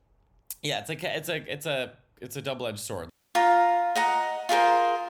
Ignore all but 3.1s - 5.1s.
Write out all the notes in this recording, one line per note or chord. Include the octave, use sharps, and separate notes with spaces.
F4 A#5
D#5 F#5 A#5
F4 G#4 A#4 C5